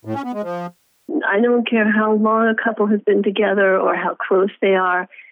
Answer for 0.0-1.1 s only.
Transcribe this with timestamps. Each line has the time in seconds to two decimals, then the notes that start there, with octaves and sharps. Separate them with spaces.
0.05 A2
0.15 C#4
0.24 B3
0.33 G#3
0.43 F3